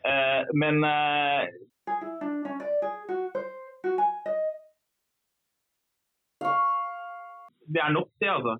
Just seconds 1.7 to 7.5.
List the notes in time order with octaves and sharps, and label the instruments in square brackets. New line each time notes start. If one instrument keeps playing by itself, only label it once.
[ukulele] G#4
E4
D4
C#4
D5
G#4
F#4
C5
F#4
G#5
D#5
[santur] F5 C#6